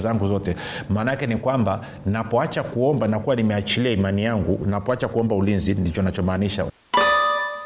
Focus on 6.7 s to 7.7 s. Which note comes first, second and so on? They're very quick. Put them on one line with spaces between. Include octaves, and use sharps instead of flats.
B5 D5 D#6